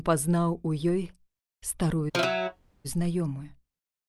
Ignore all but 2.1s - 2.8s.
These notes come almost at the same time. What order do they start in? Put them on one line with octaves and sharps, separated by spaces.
F3 E4 F#3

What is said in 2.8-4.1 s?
знаёмую.